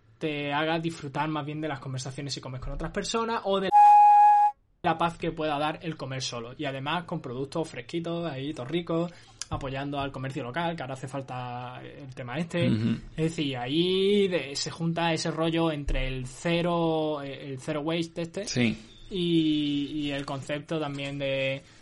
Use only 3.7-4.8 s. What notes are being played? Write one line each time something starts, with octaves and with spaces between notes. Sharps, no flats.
G#5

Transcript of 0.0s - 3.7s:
te haga disfrutar más bien de las conversaciones si comes con otras personas o de